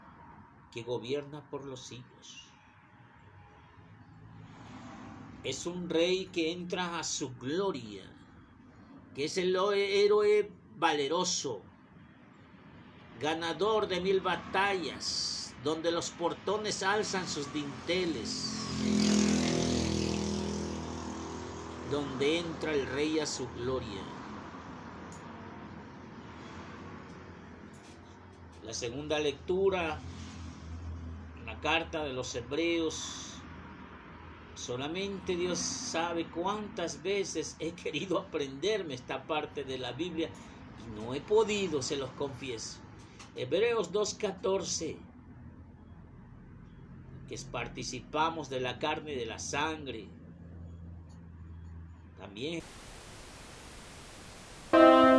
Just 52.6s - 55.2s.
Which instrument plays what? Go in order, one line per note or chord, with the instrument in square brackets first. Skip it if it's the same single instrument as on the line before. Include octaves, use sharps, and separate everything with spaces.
[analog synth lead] C4 [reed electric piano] E4 D#5 E5